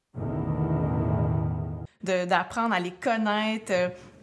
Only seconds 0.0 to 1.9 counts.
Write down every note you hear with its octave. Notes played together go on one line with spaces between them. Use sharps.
A1 E2 B2 D3 D#3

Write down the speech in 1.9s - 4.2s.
d'apprendre à les connaître.